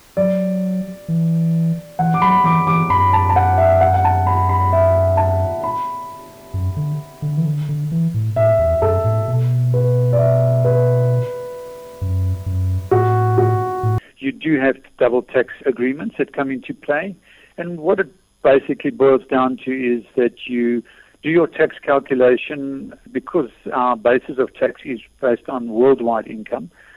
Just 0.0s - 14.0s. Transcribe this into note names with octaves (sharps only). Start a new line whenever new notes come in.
F#3 D5
E3
E3 F#5
D6
F#3 B5
E3 D6
E3 D6
F#2 B5
A5
A5
F#5
E5
F#5
F#5
A5
B5
B5
E5
A5
B5
F#2
D3
D3
E3
D3
D3
E3
A2
A2 E5
E2
F#2 A4
A2
B2
B4
D5
E5
B4
F#2
F#2
A2 F#4
F#4
A2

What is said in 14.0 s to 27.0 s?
you do have double tax agreements that come into play. And what it basically boils down to is that you do your tax calculation because our basis of tax is based on worldwide income.